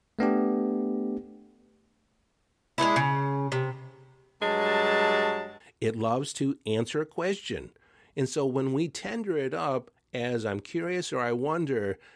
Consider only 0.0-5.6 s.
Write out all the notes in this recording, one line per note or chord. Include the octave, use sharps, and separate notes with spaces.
A3 B3 D4 G4
G#3 A3 D4 E4
C#3
C3
G2 F#3 G#3 A5